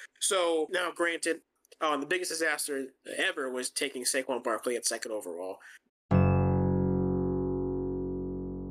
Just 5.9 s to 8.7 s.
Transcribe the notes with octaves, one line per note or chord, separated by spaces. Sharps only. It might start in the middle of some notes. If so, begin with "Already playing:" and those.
F#1 E7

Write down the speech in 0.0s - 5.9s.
So now, granted, um, the biggest disaster ever was taking Saquon Barkley at second overall